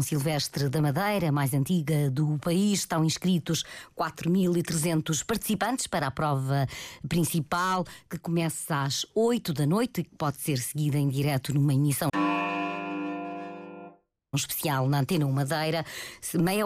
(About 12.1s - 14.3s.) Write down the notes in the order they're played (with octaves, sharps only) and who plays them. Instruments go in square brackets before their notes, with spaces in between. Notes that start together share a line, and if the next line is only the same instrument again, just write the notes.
[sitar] G2 F3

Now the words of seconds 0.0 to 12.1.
Silvestre da Madeira, mais antiga do país. Estão inscritos 4.300 participantes para a prova principal, que começa às 8 da noite e que pode ser seguida em direto numa emissão